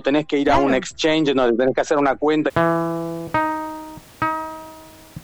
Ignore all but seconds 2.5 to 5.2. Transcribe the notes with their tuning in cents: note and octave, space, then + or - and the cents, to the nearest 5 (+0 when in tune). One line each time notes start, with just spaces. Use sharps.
E3 +15
D#4 +5
D#4 +30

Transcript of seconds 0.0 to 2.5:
tenés que ir a un exchange, no tenés que hacer una cuenta